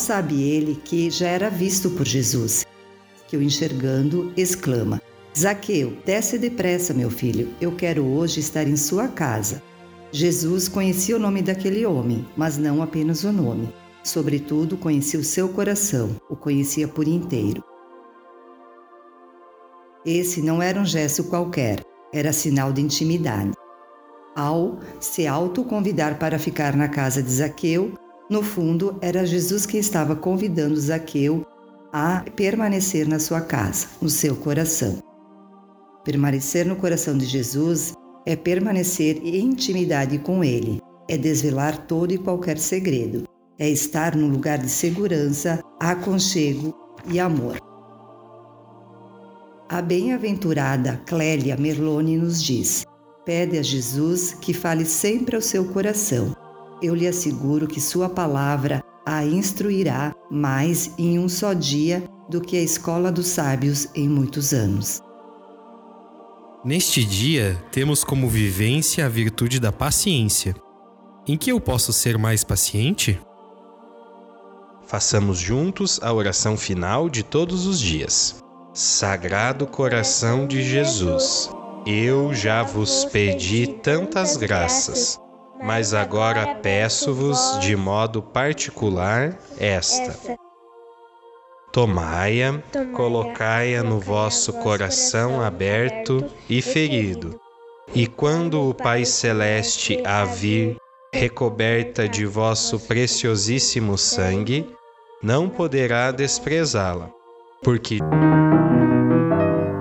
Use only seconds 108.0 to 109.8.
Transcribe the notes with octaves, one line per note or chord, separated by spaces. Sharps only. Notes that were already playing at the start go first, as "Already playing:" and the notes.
Already playing: D#2
D#3
D#4
D#3
B1 E4
B2
D#4
B2
E3
G2 E5
D#5
G1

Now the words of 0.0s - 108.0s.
sabe ele que já era visto por Jesus, que o enxergando exclama: Zaqueu, desce depressa, meu filho, eu quero hoje estar em sua casa. Jesus conhecia o nome daquele homem, mas não apenas o nome. Sobretudo, conhecia o seu coração, o conhecia por inteiro. Esse não era um gesto qualquer, era sinal de intimidade. Ao se autoconvidar para ficar na casa de Zaqueu, no fundo era Jesus quem estava convidando Zaqueu a permanecer na sua casa, no seu coração. Permanecer no coração de Jesus é permanecer em intimidade com Ele, é desvelar todo e qualquer segredo, é estar num lugar de segurança, aconchego e amor. A bem-aventurada Clélia Merlone nos diz: Pede a Jesus que fale sempre ao seu coração. Eu lhe asseguro que Sua palavra a instruirá mais em um só dia do que a escola dos sábios em muitos anos. Neste dia, temos como vivência a virtude da paciência. Em que eu posso ser mais paciente? Façamos juntos a oração final de todos os dias. Sagrado coração de Jesus, eu já vos pedi tantas graças, mas agora peço-vos de modo particular esta Tomai-a, colocai-a no vosso coração aberto e ferido. E quando o Pai Celeste a vir, recoberta de vosso preciosíssimo sangue, não poderá desprezá-la, porque